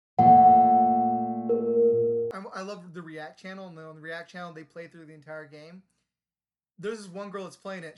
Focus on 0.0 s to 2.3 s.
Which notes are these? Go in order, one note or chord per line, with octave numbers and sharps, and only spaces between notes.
A#2 A3 F#5
A#4